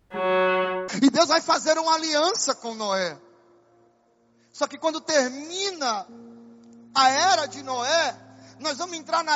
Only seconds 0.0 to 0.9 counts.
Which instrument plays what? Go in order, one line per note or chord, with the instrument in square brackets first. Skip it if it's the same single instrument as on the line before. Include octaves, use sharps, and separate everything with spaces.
[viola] F#3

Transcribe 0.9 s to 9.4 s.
E Deus vai fazer uma aliança com Noé. Só que quando termina a era de Noé, nós vamos entrar na